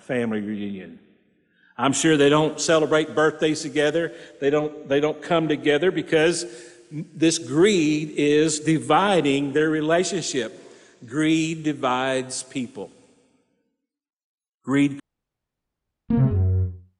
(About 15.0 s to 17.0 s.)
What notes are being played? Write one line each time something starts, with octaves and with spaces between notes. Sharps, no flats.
A#3
C3
G#3
F#2